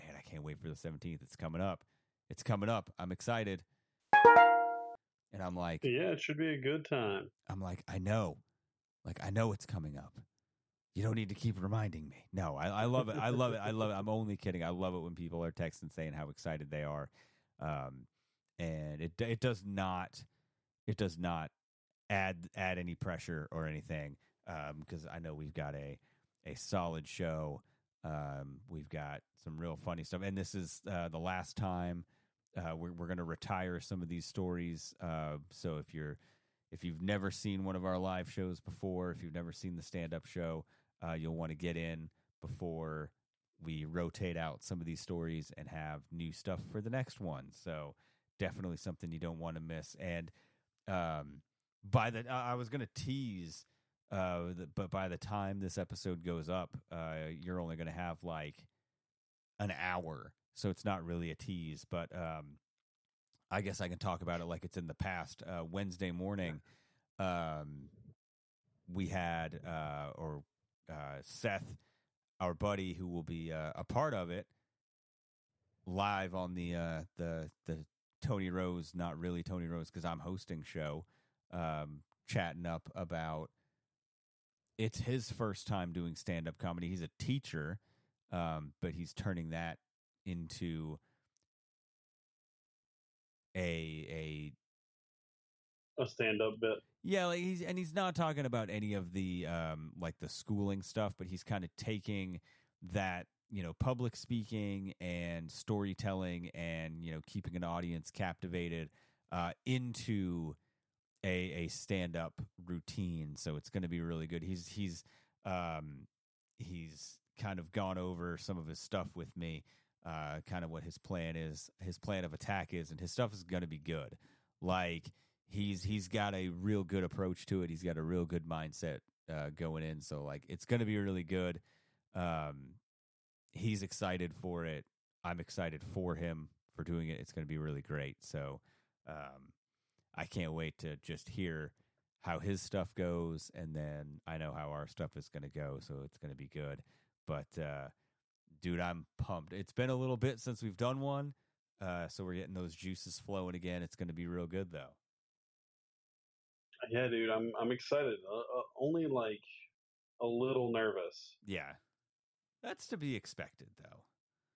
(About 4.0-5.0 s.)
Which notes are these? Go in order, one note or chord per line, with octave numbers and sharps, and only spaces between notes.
G#5
A#4
F5